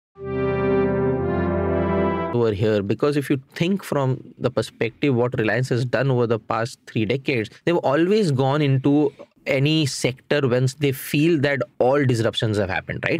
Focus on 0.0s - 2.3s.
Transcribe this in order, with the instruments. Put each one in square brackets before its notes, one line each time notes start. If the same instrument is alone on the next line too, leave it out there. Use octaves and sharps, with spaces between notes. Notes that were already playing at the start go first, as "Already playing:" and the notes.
[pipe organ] E2 C3 G3 G4
F2 E3 G3 F4
E4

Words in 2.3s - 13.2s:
over here because if you think from the perspective what Reliance has done over the past three decades, they've always gone into any sector once they feel that all disruptions have happened, right?